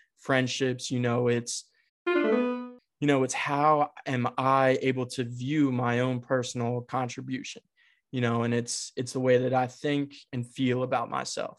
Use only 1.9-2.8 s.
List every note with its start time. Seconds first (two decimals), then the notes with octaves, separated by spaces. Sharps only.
2.07 F4
2.15 D4
2.24 A3
2.32 B3